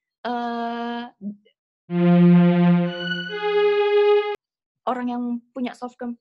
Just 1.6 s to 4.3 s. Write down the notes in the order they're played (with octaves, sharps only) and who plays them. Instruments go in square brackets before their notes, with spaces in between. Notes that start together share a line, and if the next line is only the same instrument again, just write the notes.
[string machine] F3
F#6
G#4